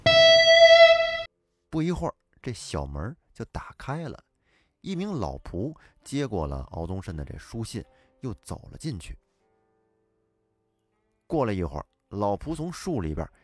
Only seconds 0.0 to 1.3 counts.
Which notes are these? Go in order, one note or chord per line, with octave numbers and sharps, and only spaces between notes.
E5